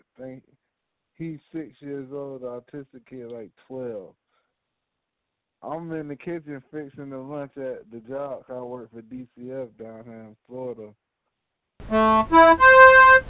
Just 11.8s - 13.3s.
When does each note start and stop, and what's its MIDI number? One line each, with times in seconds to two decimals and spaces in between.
11.91 12.21 57
12.33 12.52 64
12.60 13.16 72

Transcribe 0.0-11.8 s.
Think he's six years old. Autistic kid, like twelve. I'm in the kitchen fixing the lunch at the job. I work for DCF down here in Florida.